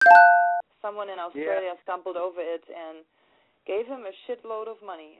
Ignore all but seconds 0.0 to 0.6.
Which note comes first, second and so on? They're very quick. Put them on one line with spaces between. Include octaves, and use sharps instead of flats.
G6 F5 A5 F#6